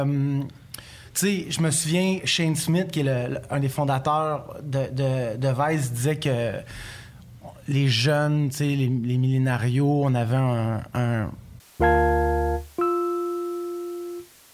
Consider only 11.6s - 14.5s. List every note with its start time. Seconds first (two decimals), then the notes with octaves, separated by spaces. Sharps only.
11.80 D2 F4 A#4 F5 A5 G#6
12.78 F4 E6